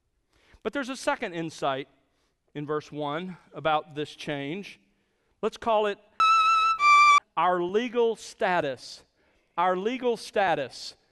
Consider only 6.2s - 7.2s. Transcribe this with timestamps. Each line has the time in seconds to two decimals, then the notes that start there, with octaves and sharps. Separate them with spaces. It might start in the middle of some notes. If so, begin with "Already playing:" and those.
Already playing: E6
6.80 D6